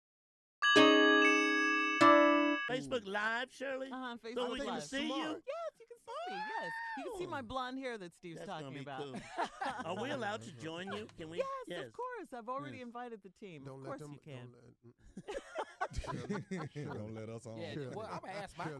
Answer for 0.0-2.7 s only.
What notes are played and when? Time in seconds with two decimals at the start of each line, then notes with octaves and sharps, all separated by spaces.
0.62 D6 G#6 F#7
0.76 C#4 D#4 G#4
1.22 C#7 E7
2.01 D4 E4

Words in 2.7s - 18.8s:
Facebook Live, Shirley? Uh-huh, So Facebook we can Live. see you? Yes, you can see me. Yes, you can see my oh. blonde hair that Steve's That's talking gonna be about. cool. Are we allowed to join you? Can we? Yes, of course. I've already Yes. invited the team. Don't of let course them- you can. Don't let us on. Yeah, Shirley. well, I'm gonna ask my Shirley.